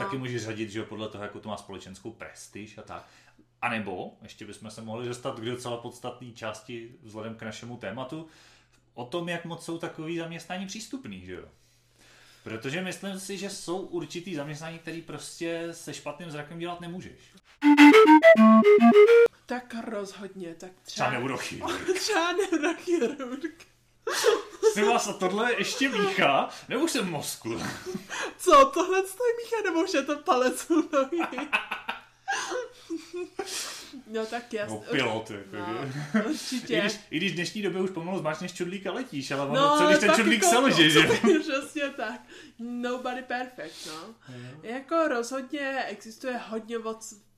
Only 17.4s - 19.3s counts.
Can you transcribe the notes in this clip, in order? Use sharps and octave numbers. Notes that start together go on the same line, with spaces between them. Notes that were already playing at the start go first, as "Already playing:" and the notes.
D4
D4
A4
D#4
E5
A3
G#4
A#3
G#4
A#4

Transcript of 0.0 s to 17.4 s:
taky můžeš řadit, že podle toho, jako to má společenskou prestiž a tak. A nebo, ještě bychom se mohli dostat k docela podstatné části vzhledem k našemu tématu, o tom, jak moc jsou takový zaměstnání přístupný, že jo. Protože myslím si, že jsou určitý zaměstnání, který prostě se špatným zrakem dělat nemůžeš.